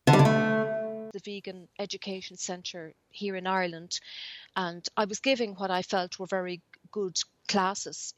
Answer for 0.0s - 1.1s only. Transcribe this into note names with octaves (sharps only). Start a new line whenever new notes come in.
D3
G3
D3
A3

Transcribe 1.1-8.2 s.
the vegan education centre here in Ireland, and I was giving what I felt were very good classes,